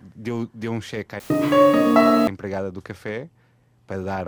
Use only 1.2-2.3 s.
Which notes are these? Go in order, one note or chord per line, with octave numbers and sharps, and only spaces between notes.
D3 D#5
C#5
A#3 D#5
E5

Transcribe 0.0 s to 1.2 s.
deu, deu um cheque à